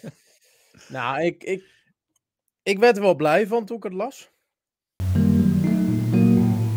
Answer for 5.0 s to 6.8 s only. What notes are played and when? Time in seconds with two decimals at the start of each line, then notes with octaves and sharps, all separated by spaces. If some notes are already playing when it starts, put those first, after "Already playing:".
Already playing: F#2
5.15 D#3 G3 A#3
5.40 F#3
5.64 A3 D#4
5.88 A#2
6.13 F#3 A#3 F#4
6.37 A2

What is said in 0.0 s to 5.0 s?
nou, ik, ik, ik werd er wel blij van toen ik het las.